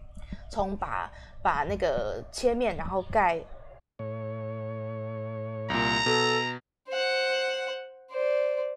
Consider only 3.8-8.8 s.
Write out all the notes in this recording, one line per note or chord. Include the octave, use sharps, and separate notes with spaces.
A2 C#5
C2 A#2 A#5
B2 A4
C5 F#5
C5 D5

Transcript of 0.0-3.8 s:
从把把那个切面，然后盖